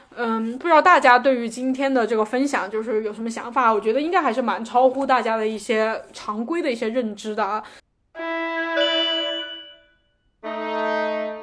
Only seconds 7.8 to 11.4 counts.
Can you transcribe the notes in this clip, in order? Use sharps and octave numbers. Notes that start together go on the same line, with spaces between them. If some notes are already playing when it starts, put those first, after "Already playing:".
E4
D5 F#6 F#7
A3 D#4